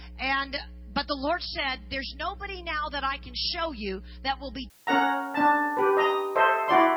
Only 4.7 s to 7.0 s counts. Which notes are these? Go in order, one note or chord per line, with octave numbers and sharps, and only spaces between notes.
C#4 A#4 F#5 A#5
D4 A5
G4 B4
D#5 A#5 D#6
A4 C5 D#5 E5
E4 F#4 D5 C6